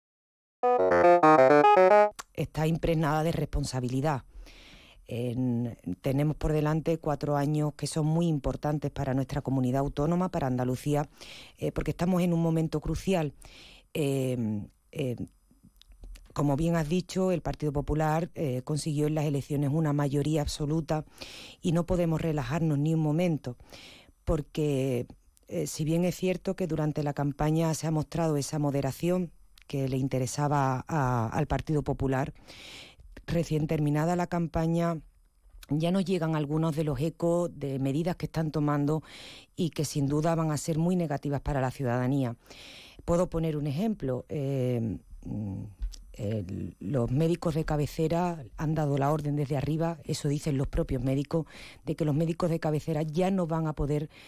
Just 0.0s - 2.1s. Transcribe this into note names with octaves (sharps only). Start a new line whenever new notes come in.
B3
F#2
F2
F3
D#3
C3
D3
G#4
F#3
G#3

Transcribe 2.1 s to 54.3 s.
está impregnada de responsabilidad. En- tenemos por delante cuatro años que son muy importantes para nuestra comunidad autónoma, para Andalucía, porque estamos en un momento crucial. Eh, eh, como bien has dicho, el Partido Popular consiguió en las elecciones una mayoría absoluta y no podemos relajarnos ni un momento, porque eh, si bien es cierto que durante la campaña se ha mostrado esa moderación que le interesaba al Partido Popular, recién terminada la campaña ya nos llegan algunos de los ecos de medidas que están tomando y que sin duda van a ser muy negativas para la ciudadanía. Puedo poner un ejemplo. eh, los médicos de cabecera han dado la orden desde arriba, eso dicen los propios médicos, de que los médicos de cabecera ya no van a poder